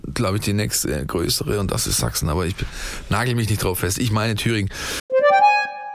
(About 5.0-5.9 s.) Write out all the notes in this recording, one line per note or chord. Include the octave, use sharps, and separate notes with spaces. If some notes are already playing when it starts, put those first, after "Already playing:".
C5
D5
G5
G#5